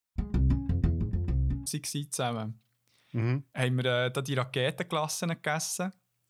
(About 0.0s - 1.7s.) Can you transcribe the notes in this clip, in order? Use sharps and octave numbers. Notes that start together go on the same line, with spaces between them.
G#3
C2
C#4
F2
E2
G#2
F2
C2
C#4